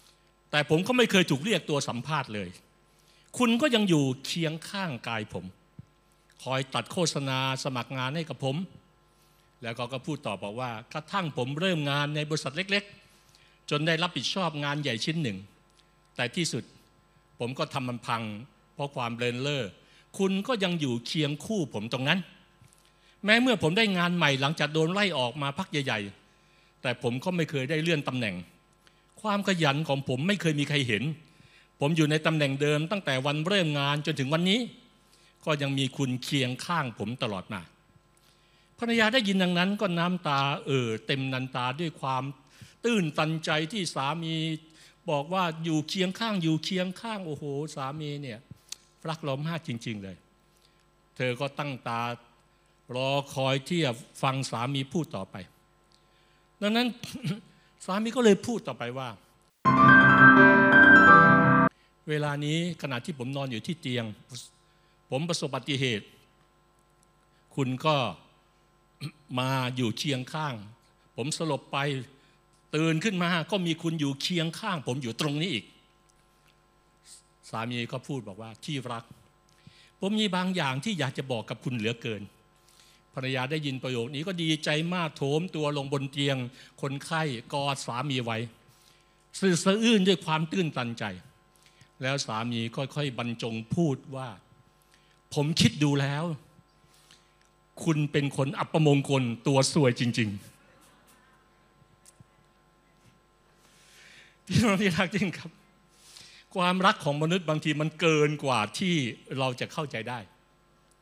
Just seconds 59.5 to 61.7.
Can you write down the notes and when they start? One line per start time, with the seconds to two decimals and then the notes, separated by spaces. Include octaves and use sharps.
59.65 C2 C6
59.77 D6
59.83 C2
59.88 G6
60.01 C3 G6
60.09 E6
60.18 C3 G6
60.37 G3
60.54 G3
60.72 G2 G6
60.83 G6
60.90 G3
60.96 E6
61.07 E3 D6
61.25 C2
61.43 C3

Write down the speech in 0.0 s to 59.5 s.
แต่ผมก็ไม่เคยถูกเรียกตัวสัมภาษณ์เลยคุณก็ยังอยู่เคียงข้างกายผมคอยตัดโฆษณาสมัครงานให้กับผมแล้วก็ก็พูดต่อบอกว่ากระทั่งผมเริ่มงานในบริษัทเล็กๆ จนได้รับผิดชอบงานใหญ่ชิ้นหนึ่งแต่ที่สุดผมก็ทำมันพังเพราะความเบลนเล่อคุณก็ยังอยู่เคียงคู่ผมตรงนั้นแม้เมื่อผมได้งานใหม่หลังจากโดนไล่ออกมาพักใหญ่ๆแต่ผมก็ไม่เคยได้เลื่อนตำแหน่งความขยันของผมไม่เคยมีใครเห็นผมอยู่ในตำแหน่งเดิม ตั้งแต่วันเริ่มงานจนถึงวันนี้ก็ยังมีคุณเคียงข้างผมตลอดมาภรรยาได้ยินดังนั้นก็น้ำตาเอ่อเต็มนันตาด้วยความตื้นตันใจที่สามีบอกว่าอยู่เคียงข้างอยู่เคียงข้างโอ้โหสามีเนี่ยรักเรามากจริง ๆ เลยเธอก็ตั้งตารอคอยที่จะฟังสามีพูดต่อไปดังนั้นสามีก็เลยพูดต่อไปว่า